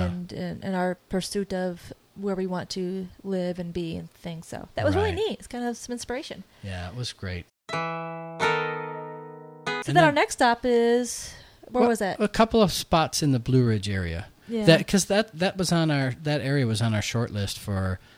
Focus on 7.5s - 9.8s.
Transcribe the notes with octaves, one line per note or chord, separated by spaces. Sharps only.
E3 E5
D#3 B3 A4 A#4 D#5
B3 G#4